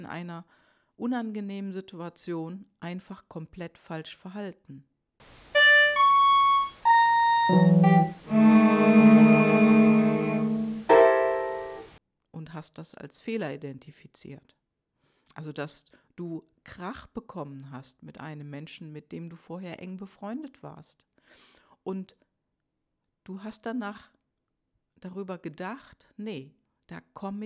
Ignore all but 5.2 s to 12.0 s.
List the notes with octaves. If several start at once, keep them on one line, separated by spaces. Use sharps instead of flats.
D5
C#6
A#5
E3 F#3
G4
D#3 G#3 A3
E4 G4 A4 A#4 C5